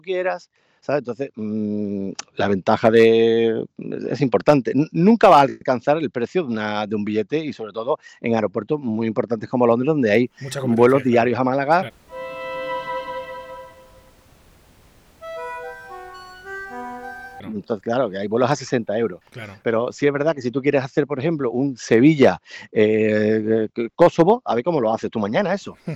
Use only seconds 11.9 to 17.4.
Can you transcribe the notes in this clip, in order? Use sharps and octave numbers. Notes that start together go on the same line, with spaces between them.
C5 E5 B5
E5
B4
G5
F#4
F#6
G4
B3
G5
G5